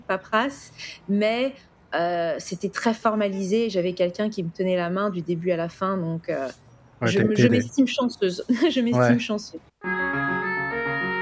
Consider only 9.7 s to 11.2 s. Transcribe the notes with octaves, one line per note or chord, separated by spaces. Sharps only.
F#3 G#4
C#4
C#3 G#4
F#3
F#3 A4
C#3
A#3 A#4
C#3
F#3